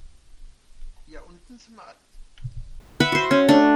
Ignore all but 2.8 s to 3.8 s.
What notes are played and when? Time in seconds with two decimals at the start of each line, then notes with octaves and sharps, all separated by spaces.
3.00 B4 E5 F#5 B5
3.12 F#4 C5
3.31 C#4
3.48 A3 D4